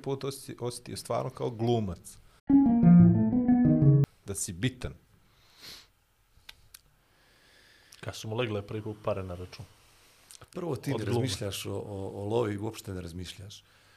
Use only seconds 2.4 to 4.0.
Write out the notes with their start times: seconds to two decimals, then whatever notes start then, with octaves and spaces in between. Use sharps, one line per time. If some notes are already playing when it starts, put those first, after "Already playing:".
2.50 C#4
2.66 A#3
2.83 F3
2.99 A2
3.15 A3
3.32 B3
3.48 B3
3.65 D#3
3.82 C#3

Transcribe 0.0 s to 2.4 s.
put osjeti, osjetio stvarno kao glumac,